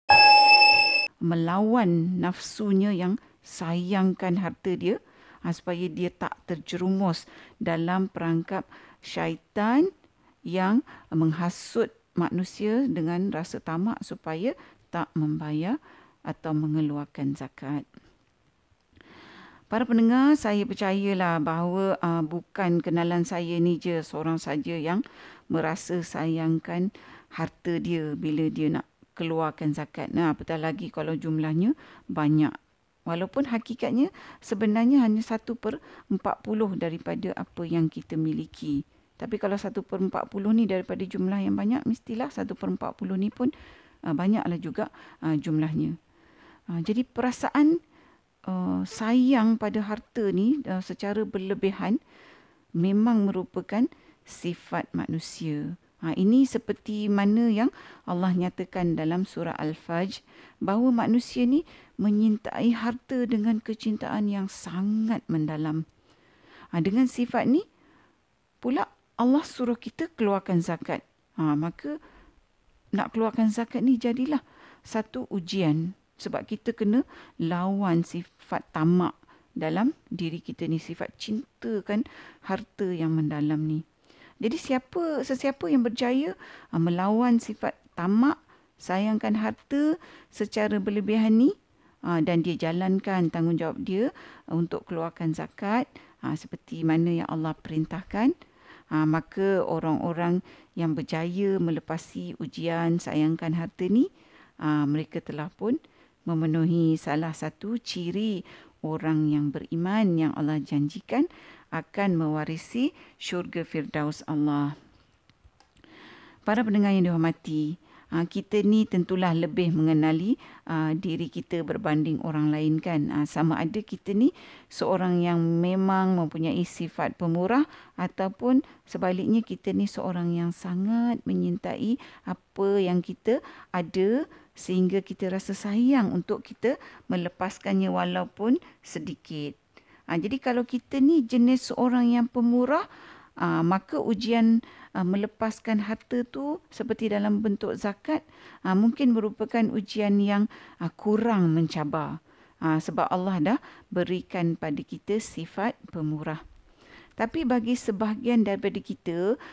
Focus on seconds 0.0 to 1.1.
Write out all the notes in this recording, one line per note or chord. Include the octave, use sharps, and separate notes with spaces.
G#5 E7